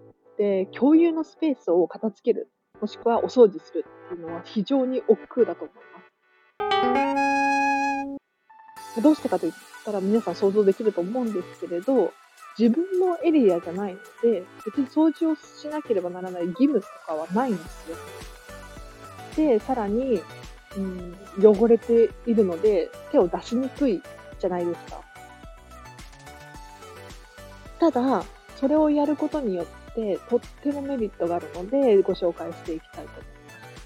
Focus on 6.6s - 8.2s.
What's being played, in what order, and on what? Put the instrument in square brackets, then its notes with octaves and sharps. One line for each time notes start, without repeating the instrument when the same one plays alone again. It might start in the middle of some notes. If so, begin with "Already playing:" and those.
Already playing: [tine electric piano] G#4 G5
G4
B3
[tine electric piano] C#4 [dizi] G#5
[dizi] A#5
G#5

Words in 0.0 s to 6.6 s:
で、共有のスペースを片付ける、もしくはお掃除するっていうのは非常に億劫だと思いま